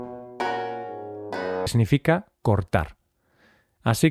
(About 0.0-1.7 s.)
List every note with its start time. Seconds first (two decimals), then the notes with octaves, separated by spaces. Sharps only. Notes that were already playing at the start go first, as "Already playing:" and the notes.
Already playing: B2
0.40 A#2 C#4 F#4 A#4
0.86 G#2
1.32 F#2 B3 D#4 F#4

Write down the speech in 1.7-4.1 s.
significa cortar. Así